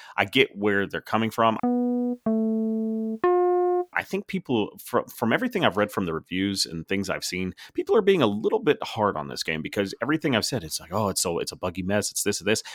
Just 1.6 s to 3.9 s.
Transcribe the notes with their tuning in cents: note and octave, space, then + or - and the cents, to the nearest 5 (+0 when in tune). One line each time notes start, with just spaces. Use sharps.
B3 -15
A3 +10
F4 +40